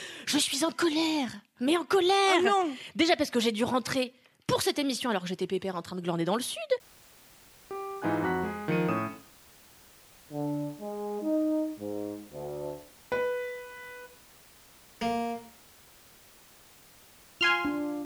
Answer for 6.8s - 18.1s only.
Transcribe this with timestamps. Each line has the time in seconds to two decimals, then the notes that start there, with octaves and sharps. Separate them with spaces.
7.71 G4
8.02 G#2 E3 D#4 F4 G#5 F#6
8.22 F2 F#4 A#5 F#6 B6
8.43 G#3 G#4
8.68 D#3 F3 C#7 D#7
8.88 A2 C#4 D#6 E7
10.31 D3
10.80 G#3
11.22 D#4
11.78 G#2
12.32 D2
13.12 B4
15.01 A#3
17.41 F4 G#5 C6 F6
17.65 D4